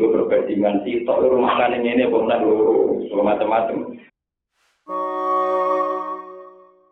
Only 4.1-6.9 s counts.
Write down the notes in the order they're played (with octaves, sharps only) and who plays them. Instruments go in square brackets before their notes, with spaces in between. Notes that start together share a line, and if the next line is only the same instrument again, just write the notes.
[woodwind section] F#3 D#4 [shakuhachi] C#6